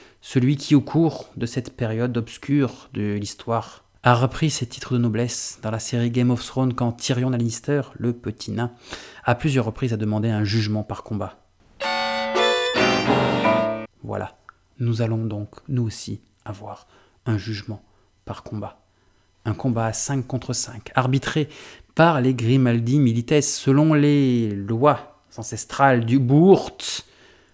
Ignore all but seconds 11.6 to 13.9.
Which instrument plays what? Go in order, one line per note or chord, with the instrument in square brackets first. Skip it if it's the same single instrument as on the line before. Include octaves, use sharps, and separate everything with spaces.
[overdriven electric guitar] C#5 A5 [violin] F#5
[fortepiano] F#4 A4 F5 [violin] B4 A6 [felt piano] D6
[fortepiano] B1 G#2 B2 [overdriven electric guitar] C4 D#4 [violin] G4 G5
[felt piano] F1 D2 [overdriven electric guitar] G2 B2 [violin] D4 A#4 [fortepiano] G#4
[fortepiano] A2 [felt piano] E5 B5 D7